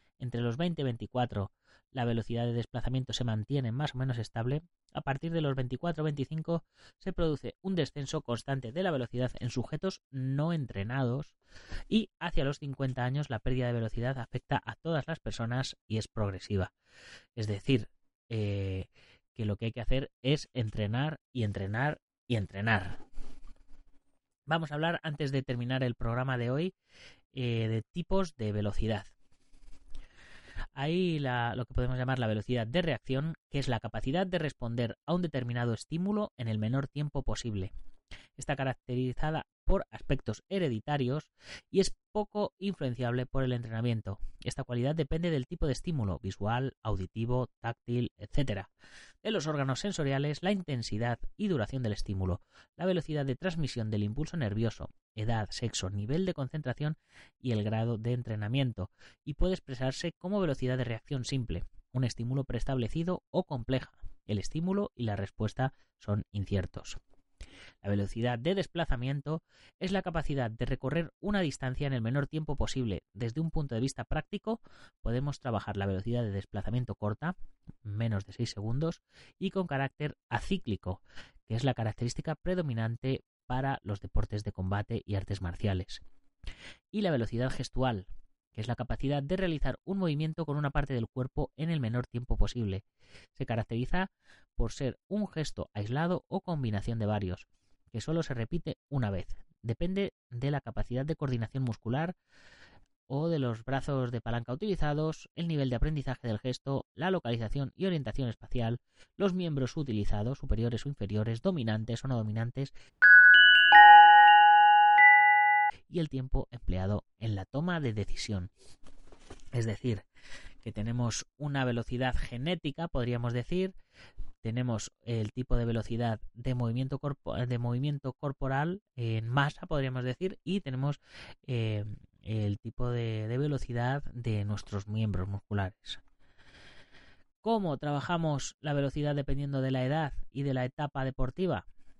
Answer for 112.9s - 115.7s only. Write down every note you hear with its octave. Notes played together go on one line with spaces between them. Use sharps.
F#6 G#6
F#7
F7
G#5 A#6
F7
B6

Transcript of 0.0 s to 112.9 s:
entre los 20 y 24 la velocidad de desplazamiento se mantiene más o menos estable. A partir de los 24-25 se produce un descenso constante de la velocidad en sujetos no entrenados y hacia los 50 años la pérdida de velocidad afecta a todas las personas y es progresiva. Es decir, eh, que lo que hay que hacer es entrenar y entrenar y entrenar. Vamos a hablar antes de terminar el programa de hoy eh, de tipos de velocidad. Hay lo que podemos llamar la velocidad de reacción, que es la capacidad de responder a un determinado estímulo en el menor tiempo posible. Está caracterizada por aspectos hereditarios y es poco influenciable por el entrenamiento. Esta cualidad depende del tipo de estímulo visual, auditivo, táctil, etc. De los órganos sensoriales, la intensidad y duración del estímulo, la velocidad de transmisión del impulso nervioso, edad, sexo, nivel de concentración y el grado de entrenamiento, y puede expresarse como velocidad de reacción simple, un estímulo preestablecido o compleja. El estímulo y la respuesta son inciertos. La velocidad de desplazamiento es la capacidad de recorrer una distancia en el menor tiempo posible. Desde un punto de vista práctico, podemos trabajar la velocidad de desplazamiento corta, menos de 6 segundos, y con carácter acíclico, que es la característica predominante para los deportes de combate y artes marciales. Y la velocidad gestual, que es la capacidad de realizar un movimiento con una parte del cuerpo en el menor tiempo posible. Se caracteriza por ser un gesto aislado o combinación de varios, que solo se repite una vez. Depende de la capacidad de coordinación muscular o de los brazos de palanca utilizados, el nivel de aprendizaje del gesto, la localización y orientación espacial, los miembros utilizados, superiores o inferiores, dominantes o no dominantes,